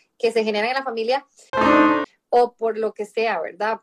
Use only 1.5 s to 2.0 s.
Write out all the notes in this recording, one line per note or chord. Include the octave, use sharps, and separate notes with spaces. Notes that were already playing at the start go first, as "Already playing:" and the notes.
A3 D4 D#4 C5